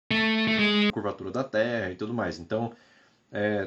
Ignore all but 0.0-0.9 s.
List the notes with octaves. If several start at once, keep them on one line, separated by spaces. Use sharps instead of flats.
A3
A3
G#3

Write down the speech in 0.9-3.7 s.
curvatura da Terra e tudo mais. Então, é,